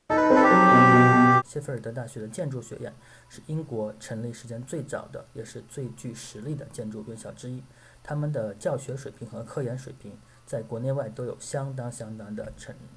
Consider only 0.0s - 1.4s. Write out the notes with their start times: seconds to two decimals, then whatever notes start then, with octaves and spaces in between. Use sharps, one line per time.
0.10 D#4 A4
0.17 B4
0.30 C4
0.36 A4
0.44 G4
0.50 F#3
0.71 B2
0.92 B2
1.12 B2